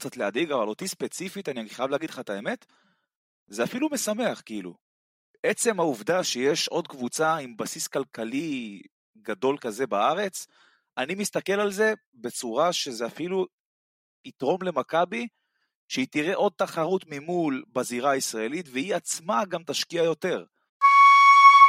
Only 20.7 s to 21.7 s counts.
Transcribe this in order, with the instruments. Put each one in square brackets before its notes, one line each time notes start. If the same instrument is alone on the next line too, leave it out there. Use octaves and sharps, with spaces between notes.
[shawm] C#6